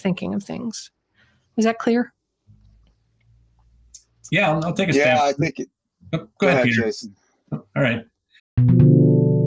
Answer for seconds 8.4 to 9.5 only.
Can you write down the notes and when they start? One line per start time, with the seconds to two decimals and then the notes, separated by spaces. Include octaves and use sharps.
8.58 B2
8.69 F3
8.80 D3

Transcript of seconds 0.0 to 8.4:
thinking of things. Is that clear? Yeah i'll, I'll take a yeah stab. i think it, go, go, go ahead, ahead, Peter. jason. All right.